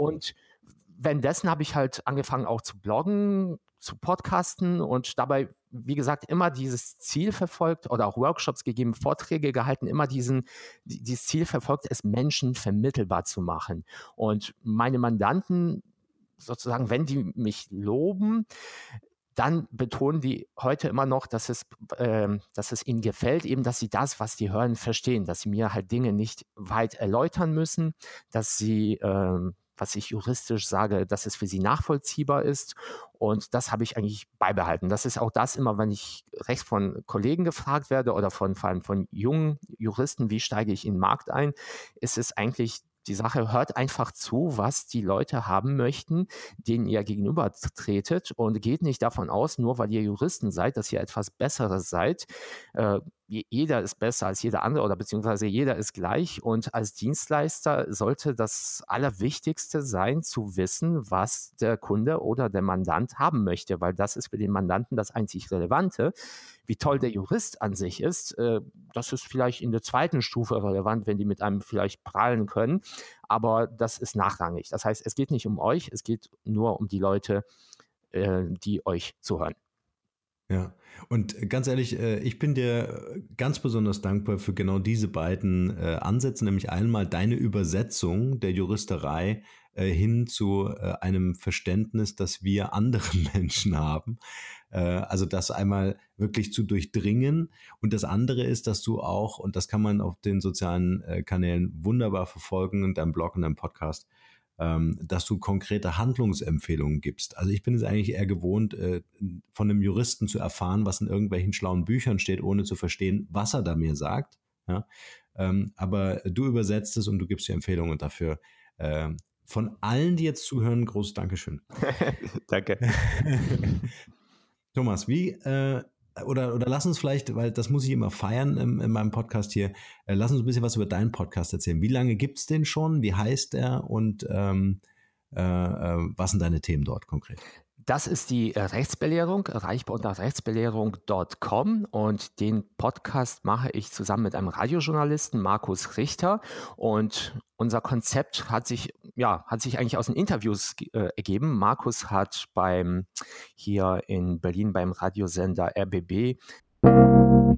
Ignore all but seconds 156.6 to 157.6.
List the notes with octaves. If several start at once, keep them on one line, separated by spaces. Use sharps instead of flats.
C2 A#3